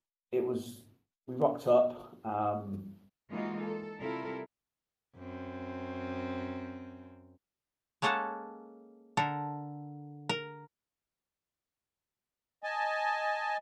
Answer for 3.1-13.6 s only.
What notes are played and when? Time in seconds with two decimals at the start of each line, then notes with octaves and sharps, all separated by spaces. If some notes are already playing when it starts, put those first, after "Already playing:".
3.29 E3 G#3 A#3 D#4 F4 F#4
3.61 A4
3.99 C3 G3 E4 F4 A4 A#4
5.16 F#2 C4
8.02 G#3 A#3 C#4 A4 F#5 A5
9.17 D3 A4 A#4
10.29 A#4
12.64 D#5 G#5 A5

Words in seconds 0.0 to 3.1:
it was we rocked up. Um,